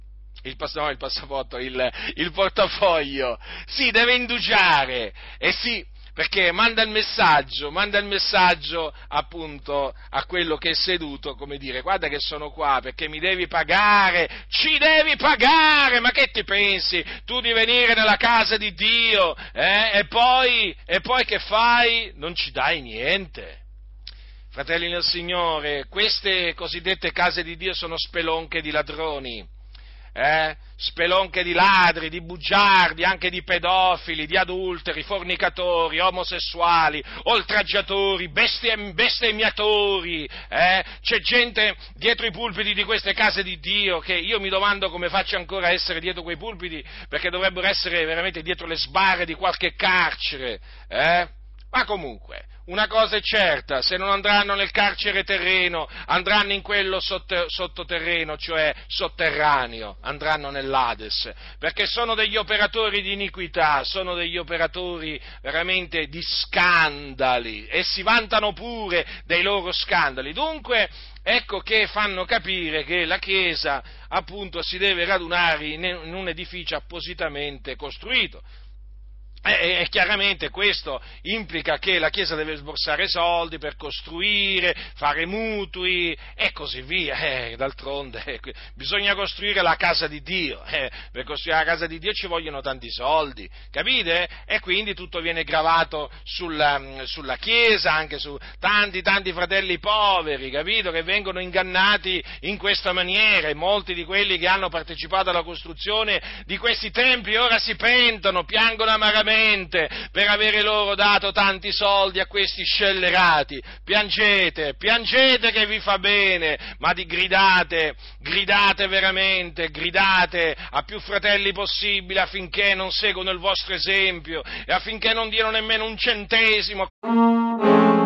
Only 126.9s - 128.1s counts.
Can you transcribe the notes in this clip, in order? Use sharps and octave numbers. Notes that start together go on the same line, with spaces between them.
A#3
F3 G#3 A3 C4 C#4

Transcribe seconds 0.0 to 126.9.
Il, pass- no, il passaporto, il, il, portafoglio, si deve indugiare. E si, perché manda il messaggio, manda il messaggio appunto a quello che è seduto, come dire, guarda che sono qua perché mi devi pagare, ci devi pagare, ma che ti pensi? Tu di venire nella casa di Dio eh? e, poi, e poi che fai? Non ci dai niente. Fratelli nel Signore, queste cosiddette case di Dio sono spelonche di ladroni eh? spelonche di ladri, di bugiardi, anche di pedofili, di adulteri, fornicatori, omosessuali, oltraggiatori, bestemmiatori, eh? c'è gente dietro i pulpiti di queste case di Dio che io mi domando come faccia ancora a essere dietro quei pulpiti perché dovrebbero essere veramente dietro le sbarre di qualche carcere, eh? Ma comunque, una cosa è certa, se non andranno nel carcere terreno, andranno in quello sottoterreno, cioè sotterraneo, andranno nell'Ades, perché sono degli operatori di iniquità, sono degli operatori veramente di scandali e si vantano pure dei loro scandali. Dunque, ecco che fanno capire che la Chiesa appunto si deve radunare in un edificio appositamente costruito E, e, chiaramente questo implica che la Chiesa deve sborsare soldi per costruire, fare mutui e così via. Eh, d'altronde eh, bisogna costruire la casa di Dio. Eh, per costruire la casa di Dio ci vogliono tanti soldi, capite? E quindi tutto viene gravato sulla, sulla Chiesa, anche su tanti, tanti fratelli poveri, capito? Che vengono ingannati in questa maniera e molti di quelli che hanno partecipato alla costruzione di questi templi ora si pentono, piangono amaramente veramente per avere loro dato tanti soldi a questi scellerati. Piangete, piangete che vi fa bene, ma di gridate, gridate veramente, gridate a più fratelli possibile affinché non seguano il vostro esempio e affinché non diano nemmeno un centesimo a